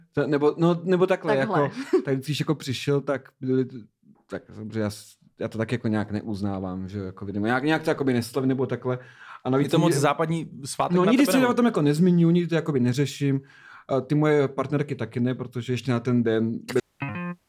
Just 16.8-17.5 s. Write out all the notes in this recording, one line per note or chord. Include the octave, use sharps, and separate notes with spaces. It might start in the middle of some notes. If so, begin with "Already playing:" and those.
C#3
G#2
F3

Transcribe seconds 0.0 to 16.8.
to nebo, no, nebo takhle, Takhle. jako, tak když jako přišel, tak byli, tak samozřejmě já, já to tak jako nějak neuznávám, že jako, nebo nějak, nějak to jako by neslavím, nebo takhle. A navíc Je to moc západní svátek No na nikdy se o tom jako nezmiňuji, nikdy to jakoby neřeším. A ty moje partnerky taky ne, protože ještě na ten den byly